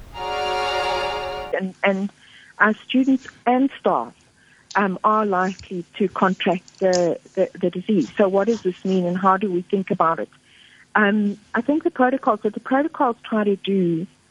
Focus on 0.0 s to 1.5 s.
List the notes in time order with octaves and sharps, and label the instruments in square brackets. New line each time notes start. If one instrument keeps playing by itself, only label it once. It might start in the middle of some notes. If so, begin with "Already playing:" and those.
[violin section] F#4 G#4 C#5 D5 A#5 F6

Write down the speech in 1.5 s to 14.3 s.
And, and our students and staff um, are likely to contract the, the, the, disease. So what does this mean and how do we think about it? Um, I think the protocols, what the protocols try to do